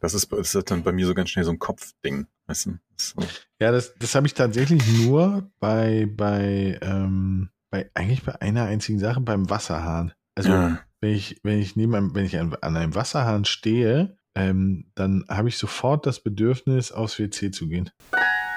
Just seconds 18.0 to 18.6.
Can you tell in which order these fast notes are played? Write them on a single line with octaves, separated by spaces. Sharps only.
F#5 A#5 G#5